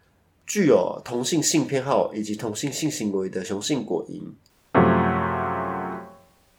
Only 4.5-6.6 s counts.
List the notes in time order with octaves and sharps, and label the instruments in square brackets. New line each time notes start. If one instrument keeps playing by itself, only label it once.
[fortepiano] F#2 C3 F3 A3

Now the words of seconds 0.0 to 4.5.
具有同性性偏好以及同性性行为的雄性果蝇，